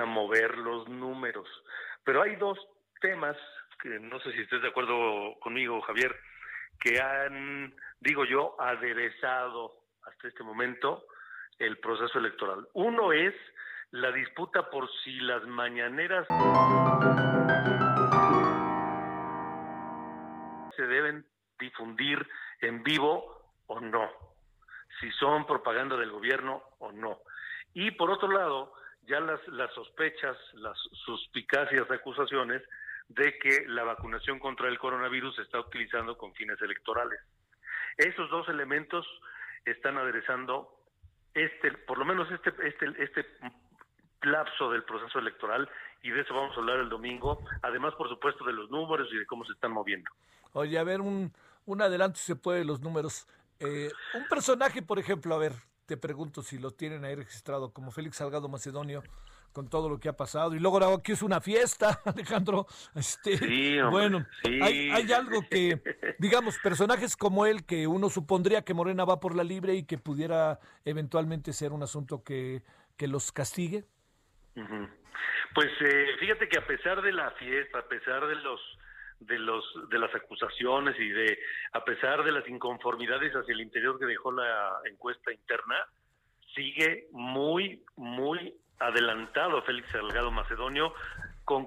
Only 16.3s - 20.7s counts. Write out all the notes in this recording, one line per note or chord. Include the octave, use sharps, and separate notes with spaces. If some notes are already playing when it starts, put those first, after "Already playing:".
Already playing: E2 A5
C3 E3 G3 B5
E2 C6
C3 E3 G3 C6
D2 D6
C3 E3 G3 F6
D2 F#6
C3 E3 G3
C2 G6
B2 G3 F#6
C2 E6
B2 G3 D#6
D#2 D6
D6
D#3 F#3 C#6
C#6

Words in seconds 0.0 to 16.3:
mover los números. Pero hay dos temas que no sé si estés de acuerdo conmigo, Javier, que han, digo yo, aderezado hasta este momento el proceso electoral. Uno es la disputa por si las mañaneras